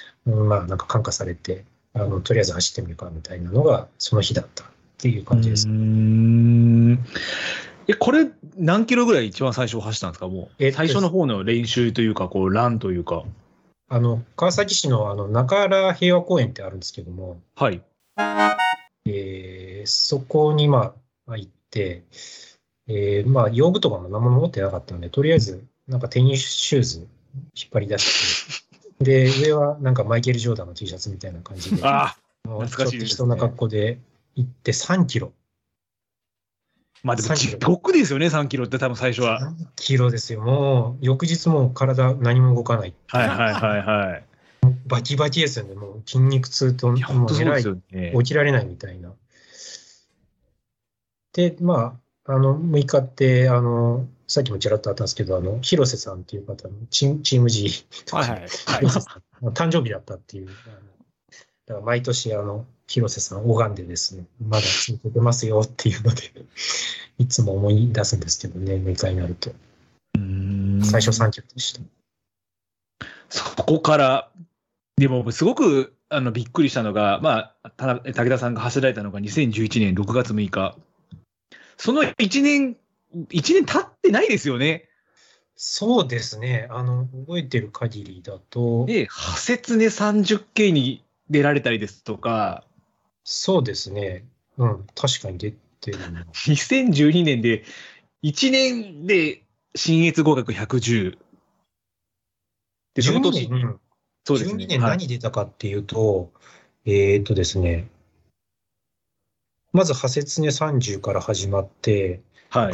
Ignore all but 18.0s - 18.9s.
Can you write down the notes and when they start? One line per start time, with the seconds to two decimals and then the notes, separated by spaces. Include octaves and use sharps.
18.18 G#3 D#4 G#4 F5 G#5
18.38 D#5 F#5
18.58 F#5 A#5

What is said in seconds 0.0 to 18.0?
うんまあなんか感化されて、あの、とりあえず走ってみるかみたいなのがその日だったっていう感じです。え、これ、何キロぐらい一番最初走ったんですか？もう。え最初の方の練習というか、こう、ランというか。あの、川崎市のあの、中原平和公園ってあるんですけども、はい。